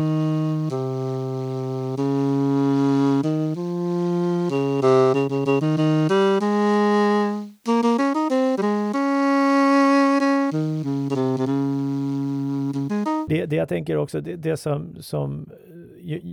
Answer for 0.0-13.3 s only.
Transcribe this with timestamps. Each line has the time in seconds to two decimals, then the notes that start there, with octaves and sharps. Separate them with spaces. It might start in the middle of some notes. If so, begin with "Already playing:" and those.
Already playing: D#3
0.70 C3
1.98 C#3
3.23 D#3
3.55 F3
4.50 C#3
4.82 C3
5.14 C#3
5.30 C#3
5.46 C#3
5.61 D#3
5.77 D#3
6.09 G3
6.41 G#3
7.67 A#3
7.83 A#3
7.98 C#4
8.14 D#4
8.30 C4
8.58 G3
8.62 G#3
8.94 C#4
10.20 C#4
10.52 D#3
10.84 C#3
11.10 C#3
11.15 C3
11.38 C3
11.47 C#3
12.74 C#3
12.90 G#3
13.05 D#4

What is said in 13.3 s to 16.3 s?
Det, det jag tänker också, det, det som, som